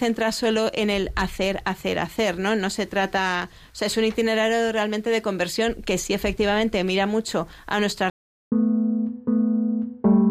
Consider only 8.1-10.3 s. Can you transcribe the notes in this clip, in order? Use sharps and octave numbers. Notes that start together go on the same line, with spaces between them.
A3 B3
A3 B3
G3 A3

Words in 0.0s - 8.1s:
centra solo en el hacer, hacer, hacer, ¿no? No se trata. O sea, es un itinerario realmente de conversión que sí, efectivamente, mira mucho a nuestra